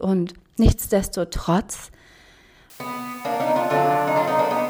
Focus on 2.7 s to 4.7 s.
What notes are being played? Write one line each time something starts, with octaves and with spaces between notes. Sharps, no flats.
B3
A#3 D4
B3 D#4
D4 F4
D3 F#3 D4 F4
D#4
D4 F4
B3 D#4
A#3 D4
B3 D#4